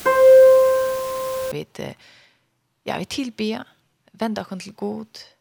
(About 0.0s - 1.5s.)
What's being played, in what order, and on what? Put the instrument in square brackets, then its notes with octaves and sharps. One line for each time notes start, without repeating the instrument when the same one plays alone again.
[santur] C5